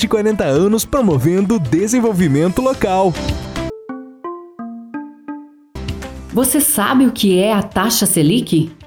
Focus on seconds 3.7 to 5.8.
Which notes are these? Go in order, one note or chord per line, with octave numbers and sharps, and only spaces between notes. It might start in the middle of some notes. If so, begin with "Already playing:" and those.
Already playing: A4
C4
F4
A#3
D4
D4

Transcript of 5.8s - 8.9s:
Você sabe o que é a taxa Selic?